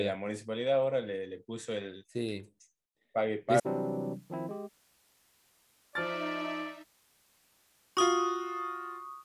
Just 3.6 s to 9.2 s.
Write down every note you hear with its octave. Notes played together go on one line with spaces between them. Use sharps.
C3 E3 F#3 G3 C4 D4
D#3 F3 C4 E4
G#3 G4
F3 D#4 D5 E5 F6 A6
F4 F#4 C#6 D#6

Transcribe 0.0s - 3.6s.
La municipalidad ahora le, le puso el Sí. pague, pague.